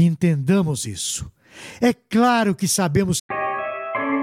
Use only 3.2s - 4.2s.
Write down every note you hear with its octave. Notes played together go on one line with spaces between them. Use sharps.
G4 C#5 D#5
E5
C#4 A4 C#5 D5 C6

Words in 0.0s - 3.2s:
entendamos isso. É claro que sabemos